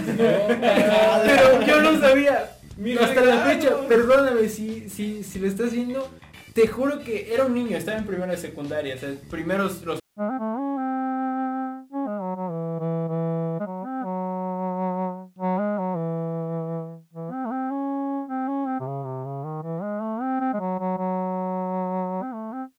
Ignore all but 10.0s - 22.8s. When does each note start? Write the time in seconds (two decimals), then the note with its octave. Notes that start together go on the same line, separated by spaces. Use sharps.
10.19 G#3
10.30 C4
10.39 A3
10.58 C#4
10.77 C4
11.93 C#4
12.07 G#3
12.21 F#3
12.36 F#3
12.51 E3
12.80 E3
13.08 E3
13.60 G#3
13.66 F#3
13.85 C4
14.04 F#3
15.39 F#3
15.59 G#3
15.79 F#3
15.97 E3
17.13 E3
17.32 C4
17.45 A3
17.51 C4
17.71 C#4
18.29 C4
18.48 C#4
18.67 C4
18.80 C3
18.87 C#3
19.05 C3
19.25 C#3
19.44 D#3
19.63 E3
19.82 G#3
20.02 A3
20.21 C4
20.40 C4
20.54 G#3
20.60 F#3
20.79 F#3
20.98 F#3
22.22 C4
22.34 A3
22.53 C4